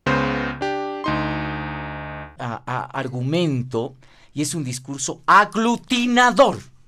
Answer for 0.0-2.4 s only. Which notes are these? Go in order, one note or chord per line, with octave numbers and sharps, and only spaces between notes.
C#2 C#3 B3 C5 G6
D4 G4
D2 D#4 C6